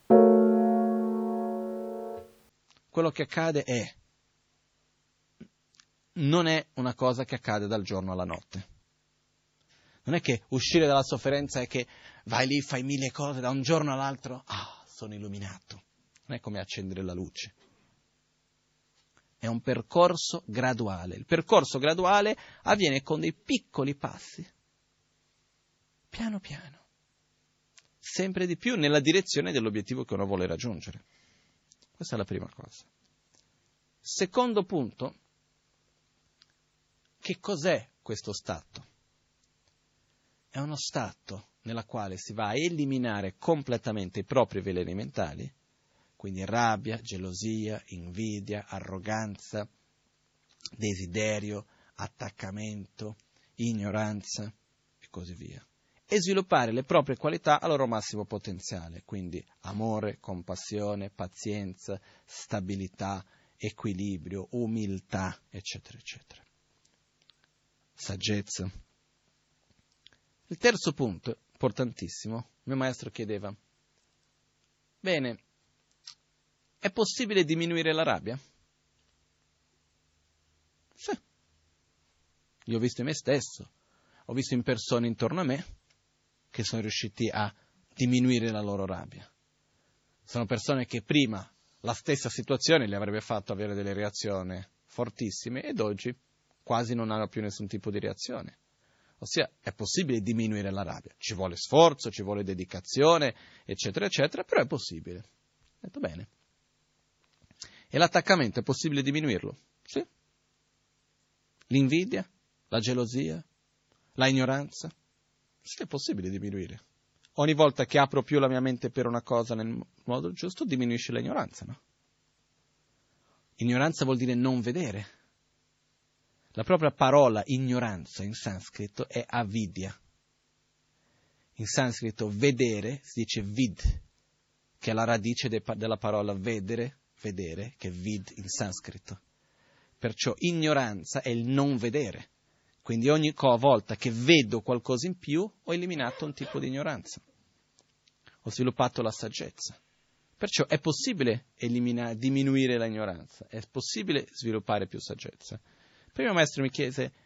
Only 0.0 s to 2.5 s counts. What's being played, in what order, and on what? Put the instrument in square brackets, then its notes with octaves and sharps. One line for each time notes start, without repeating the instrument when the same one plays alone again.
[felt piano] A3 F#4 A4 A#4 C#5 F5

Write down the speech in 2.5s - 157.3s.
quello che accade è, non è una cosa che accade dal giorno alla notte. Non è che uscire dalla sofferenza è che vai lì, fai mille cose, da un giorno all'altro, ah, sono illuminato. Non è come accendere la luce è un percorso graduale. Il percorso graduale avviene con dei piccoli passi, piano piano, sempre di più nella direzione dell'obiettivo che uno vuole raggiungere. Questa è la prima cosa. Secondo punto, che cos'è questo stato? È uno stato nella quale si va a eliminare completamente i propri veleni mentali quindi rabbia, gelosia, invidia, arroganza, desiderio, attaccamento, ignoranza e così via. E sviluppare le proprie qualità al loro massimo potenziale, quindi amore, compassione, pazienza, stabilità, equilibrio, umiltà, eccetera, eccetera. Saggezza. Il terzo punto, importantissimo, mio maestro chiedeva, bene, è possibile diminuire la rabbia? Sì. Io ho visto in me stesso, ho visto in persone intorno a me che sono riusciti a diminuire la loro rabbia. Sono persone che prima la stessa situazione li avrebbe fatto avere delle reazioni fortissime ed oggi quasi non hanno più nessun tipo di reazione. Ossia, è possibile diminuire la rabbia. Ci vuole sforzo, ci vuole dedicazione, eccetera, eccetera, però è possibile. Detto bene. E l'attaccamento è possibile diminuirlo? Sì. L'invidia, la gelosia, la ignoranza? Sì, è possibile diminuire. Ogni volta che apro più la mia mente per una cosa nel modo giusto, diminuisce l'ignoranza, no? Ignoranza vuol dire non vedere. La propria parola ignoranza in sanscrito è avidya. In sanscrito vedere si dice vid, che è la radice de, della parola vedere vedere, che è vid in sanscrito. Perciò ignoranza è il non vedere. Quindi ogni volta che vedo qualcosa in più ho eliminato un tipo di ignoranza. Ho sviluppato la saggezza. Perciò è possibile diminuire l'ignoranza, è possibile sviluppare più saggezza. Il primo maestro mi chiese,